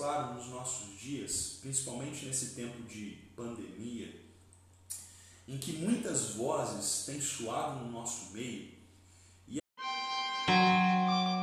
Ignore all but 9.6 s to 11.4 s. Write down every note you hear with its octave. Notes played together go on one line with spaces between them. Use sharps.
G5 C6
F#3
D6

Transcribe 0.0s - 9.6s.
claro nos nossos dias, principalmente nesse tempo de pandemia, em que muitas vozes têm soado no nosso meio, e